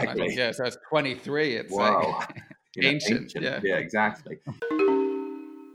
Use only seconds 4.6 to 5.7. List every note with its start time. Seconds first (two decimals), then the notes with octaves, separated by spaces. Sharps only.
4.62 A#4
4.71 D#4
4.79 G4
4.88 C#4